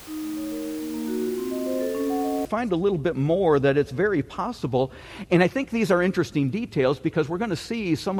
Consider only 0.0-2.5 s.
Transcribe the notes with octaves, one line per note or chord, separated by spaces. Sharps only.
D#4
A3
C#5
A#4
D#4
A#3
A#3
F#4
F4
C4
D#5
C5
A4
C#4
F#5
D#5